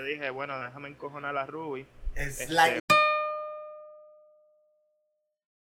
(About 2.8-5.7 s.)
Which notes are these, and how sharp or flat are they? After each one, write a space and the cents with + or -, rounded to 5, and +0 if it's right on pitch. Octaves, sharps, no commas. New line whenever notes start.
D#5 -40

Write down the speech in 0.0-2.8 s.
dije bueno déjame encojonar a Ruby Este, Slightly.